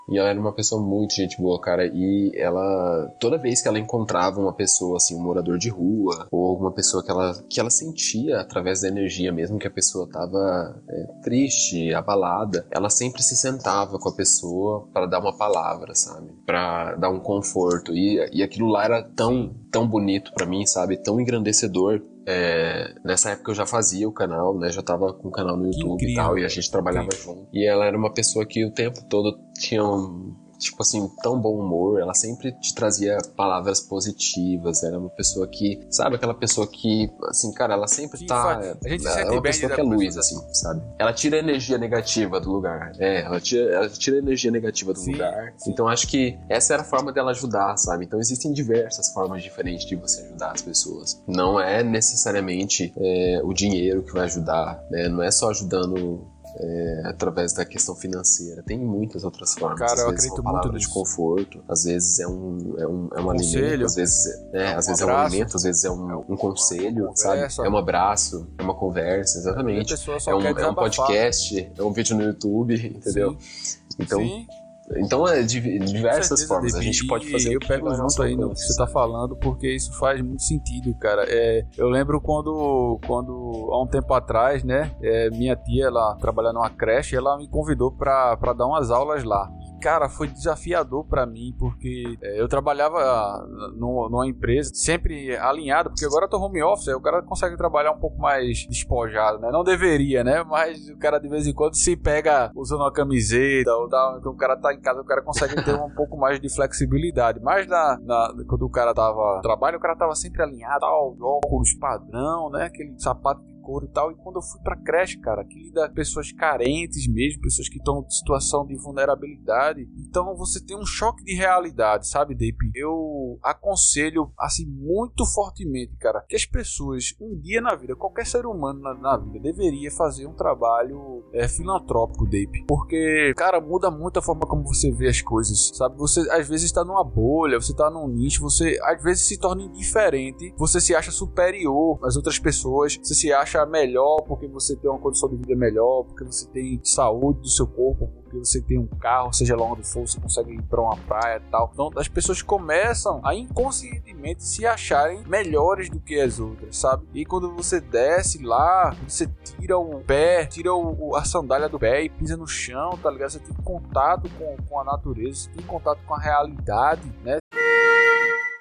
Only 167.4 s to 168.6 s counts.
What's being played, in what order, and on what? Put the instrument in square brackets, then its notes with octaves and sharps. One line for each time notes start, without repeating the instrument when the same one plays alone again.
[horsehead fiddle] A#4 [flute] B6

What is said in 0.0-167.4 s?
E ela era uma pessoa muito gente boa, cara, e ela, toda vez que ela encontrava uma pessoa, assim, um morador de rua, ou alguma pessoa que ela, que ela sentia através da energia, mesmo que a pessoa estava é, triste, abalada, ela sempre se sentava com a pessoa para dar uma palavra, sabe? Para dar um conforto. E, e aquilo lá era tão, tão bonito para mim, sabe? Tão engrandecedor. É, nessa época eu já fazia o canal, né? Já tava com o canal no YouTube e tal, e a gente trabalhava junto. E ela era uma pessoa que o tempo todo tinha um, tipo assim, tão bom humor, ela sempre te trazia palavras positivas, era uma pessoa que, sabe, aquela pessoa que, assim, cara, ela sempre Sim, tá. A gente é uma pessoa que é luz, assim, sabe? Ela tira a energia negativa do lugar. É, ela tira, ela tira a energia negativa do sim, lugar. Então acho que essa era a forma dela ajudar, sabe? Então existem diversas formas diferentes de você ajudar as pessoas. Não é necessariamente é, o dinheiro que vai ajudar, né? Não é só ajudando é, através da questão financeira. Tem muitas outras formas. Cara, às eu vezes acredito é uma palavra de conforto, às vezes é um, é um, é um alimento, às vezes, é, é, às vezes é um alimento, às vezes é um, um conselho, sabe? É um abraço, é uma conversa, exatamente. É um, é um podcast, é um vídeo no YouTube, entendeu? Sim. Então, Sim. Então é de diversas formas. A gente pode fazer. Eu pego junto aí no que você tá falando, porque isso faz muito sentido, cara. É, eu lembro quando, quando há um tempo atrás, né, é, minha tia, ela trabalha numa creche, ela me convidou para dar umas aulas lá cara, foi desafiador para mim, porque é, eu trabalhava no, numa empresa sempre alinhado, porque agora eu tô home office, aí o cara consegue trabalhar um pouco mais despojado, né? Não deveria, né? Mas o cara de vez em quando se pega usando uma camiseta, ou dá, então o cara tá em casa, o cara consegue ter um pouco mais de flexibilidade. Mas na, na, quando o cara tava trabalho, o cara tava sempre alinhado, tal, óculos padrão, né? Aquele sapato couro e tal. E quando eu fui pra creche, cara, que lida pessoas carentes mesmo, pessoas que estão em situação de vulnerabilidade. Então você tem um choque de realidade, sabe, Deep? Eu aconselho, assim, muito fortemente, cara, que as pessoas, um dia na vida, qualquer ser humano na, na vida, deveria fazer um trabalho é, filantrópico, Deep. Porque, cara, muda muito a forma como você vê as coisas, sabe? Você às vezes está numa bolha, você está num nicho, você às vezes se torna indiferente, você se acha superior às outras pessoas, você se acha achar melhor porque você tem uma condição de vida melhor, porque você tem saúde do seu corpo, porque você tem um carro, seja lá onde for, você consegue ir para uma praia e tal. Então as pessoas começam a inconscientemente se acharem melhores do que as outras, sabe? E quando você desce lá, você tira o pé, tira o, a sandália do pé e pisa no chão, tá ligado? Você tem contato com, com a natureza, você tem contato com a realidade, né?